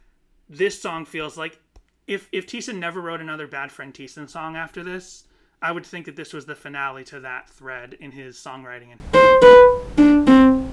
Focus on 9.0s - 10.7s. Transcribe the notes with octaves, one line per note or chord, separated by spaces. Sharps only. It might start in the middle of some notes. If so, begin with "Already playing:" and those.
C5
B4
D4
C4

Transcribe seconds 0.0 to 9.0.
this song feels like if if Thiessen never wrote another Bad Friend Thiessen song after this, I would think that this was the finale to that thread in his songwriting and